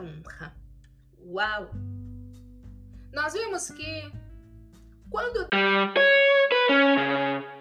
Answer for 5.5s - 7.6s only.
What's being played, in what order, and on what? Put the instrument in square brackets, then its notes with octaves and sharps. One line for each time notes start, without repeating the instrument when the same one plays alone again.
[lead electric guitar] G3
C#5
B4
C#4
C#3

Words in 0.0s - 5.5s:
honra. Uau! Nós vemos que quando